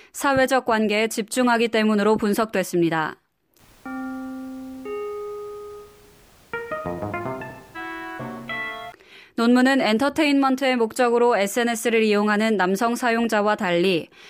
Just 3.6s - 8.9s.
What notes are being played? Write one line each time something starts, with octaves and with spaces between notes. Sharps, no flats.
C4
G#4
A#4
D#5
F2
G#2
F4
C3
A5
E4 F#4 F#5
C3 F#3 A#3 D4
A3 E5 F5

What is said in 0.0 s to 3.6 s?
사회적 관계에 집중하기 때문으로 분석됐습니다.